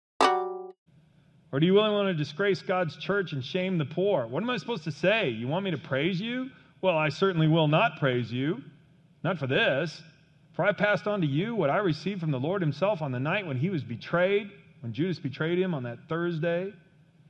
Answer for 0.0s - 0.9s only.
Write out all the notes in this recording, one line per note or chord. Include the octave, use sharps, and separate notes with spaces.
F#3 G3 F#4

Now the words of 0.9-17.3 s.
Or do you really want to disgrace God's church and shame the poor? What am I supposed to say? You want me to praise you? Well, I certainly will not praise you. Not for this. For I passed on to you what I received from the Lord Himself on the night when He was betrayed, when Judas betrayed Him on that Thursday.